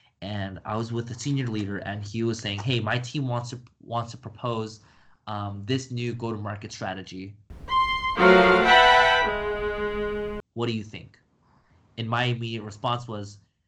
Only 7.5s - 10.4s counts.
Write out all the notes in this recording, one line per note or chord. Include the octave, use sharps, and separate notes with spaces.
C6
F3 F#3 A3 F#4 A#4 F5
B4 E5 F#5 G5 A5 B5
G#3